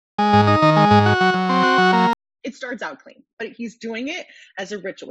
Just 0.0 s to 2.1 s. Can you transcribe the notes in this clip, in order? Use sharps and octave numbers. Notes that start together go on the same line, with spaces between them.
G#3
G#2
D#4
D#3
G#3
G#2
F#4
F#3
F#3
C4
F#4
F#3
A#3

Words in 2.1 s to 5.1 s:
It starts out clean, but he's doing it as a ritual.